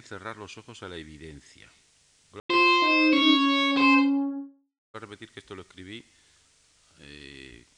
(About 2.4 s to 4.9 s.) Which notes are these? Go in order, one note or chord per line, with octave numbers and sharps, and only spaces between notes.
F4 C5
D#4
C#4 C#5
D#4
C#4
C5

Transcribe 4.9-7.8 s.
a repetir que esto lo escribí, eh,